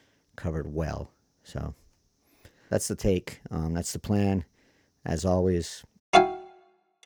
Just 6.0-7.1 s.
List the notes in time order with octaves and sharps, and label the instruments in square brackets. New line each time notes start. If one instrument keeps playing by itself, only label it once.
[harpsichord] D#4 E4 F#4 F5 G5 G#5